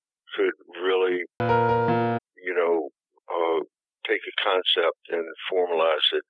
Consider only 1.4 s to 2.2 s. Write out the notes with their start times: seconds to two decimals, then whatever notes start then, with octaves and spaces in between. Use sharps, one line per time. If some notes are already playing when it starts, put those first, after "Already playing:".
Already playing: A#2 B4
1.49 A#4
1.69 A#4
1.88 A#2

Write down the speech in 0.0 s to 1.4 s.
could really,